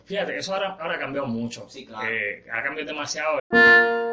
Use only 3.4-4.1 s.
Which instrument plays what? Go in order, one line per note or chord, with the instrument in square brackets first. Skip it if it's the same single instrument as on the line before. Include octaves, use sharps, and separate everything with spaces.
[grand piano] A#3 [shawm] F4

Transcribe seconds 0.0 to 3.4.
fíjate, eso ahora, ahora ha cambiado mucho. Sí, claro. Eh, ha cambiado demasiado.